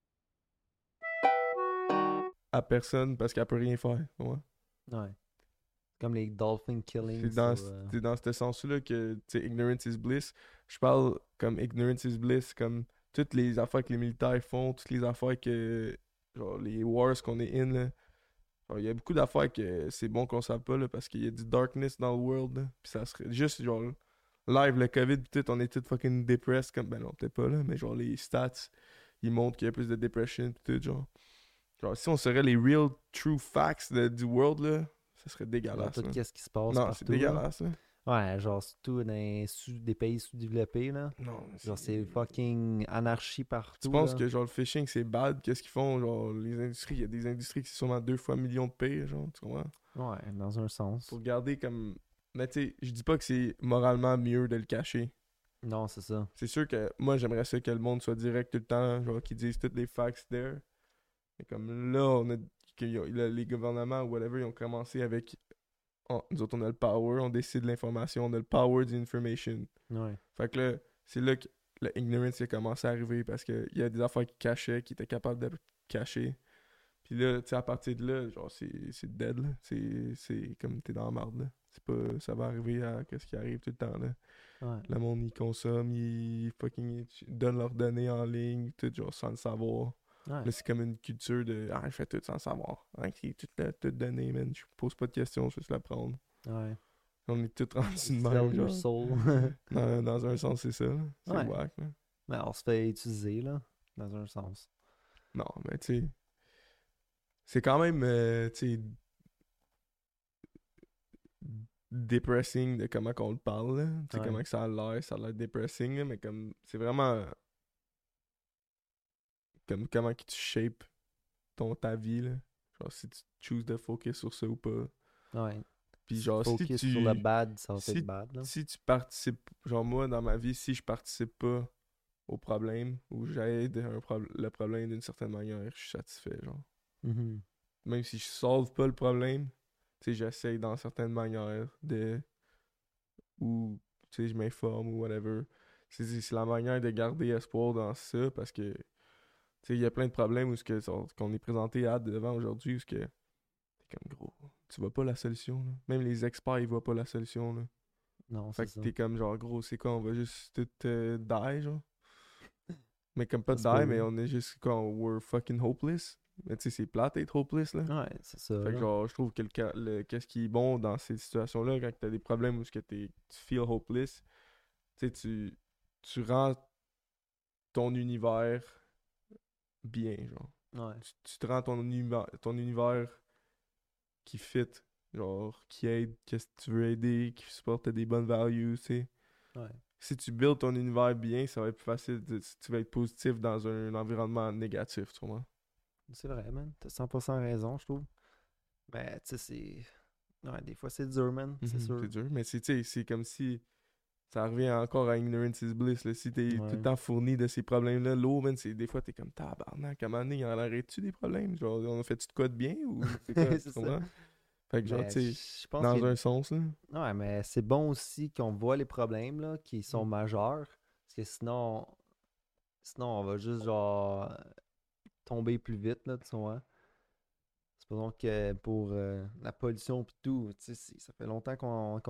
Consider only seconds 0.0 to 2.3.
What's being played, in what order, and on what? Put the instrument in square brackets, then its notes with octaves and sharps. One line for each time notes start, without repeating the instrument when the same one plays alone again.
[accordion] E5
[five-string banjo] B4 G5
[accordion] F#4
[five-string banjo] D#3 G3